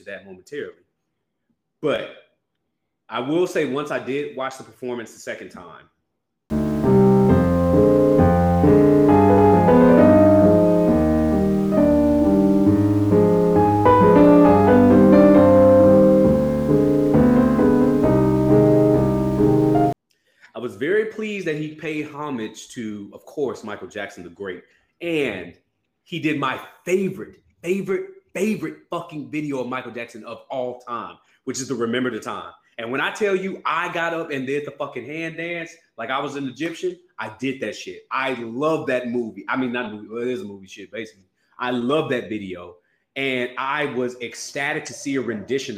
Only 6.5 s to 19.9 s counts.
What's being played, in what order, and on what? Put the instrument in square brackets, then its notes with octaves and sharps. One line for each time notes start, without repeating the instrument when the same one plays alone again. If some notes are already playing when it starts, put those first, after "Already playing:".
Already playing: [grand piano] D2 D#4
C3 G3
F2 C4 C5
D3 G#3
F2
D3 G#3
G2 G#4
B4
G#4
F3 G#3
B3 B4
C5
D5
G2 D#4 D#5
F3 G#3
D#2
D#3 G3
D#5
D#2 D4 D5
D#3 G3
G#2
F3 G#3
G#2 G#4 G#5
B4 B5
F3 G#3
D4 D5
G2 G#4
B3 B4
D#3 G3 C4 C5
D4 D5
G2 C4 C5
D#3 G3
D2
D3 G#3
D2 B3 B4
C4 C5
D3 G#3 B3 B4
C4 C5
C2 D#4 D#5
C3 D#3 G#3
C2
C3 D#3 G#3
F5